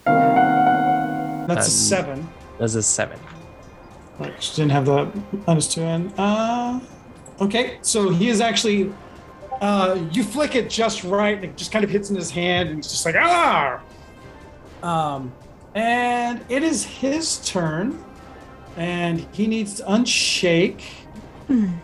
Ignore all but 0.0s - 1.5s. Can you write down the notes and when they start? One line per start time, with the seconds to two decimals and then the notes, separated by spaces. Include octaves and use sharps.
0.06 C3 D#3 G3 A#3 F5
0.36 F#5
0.66 F#5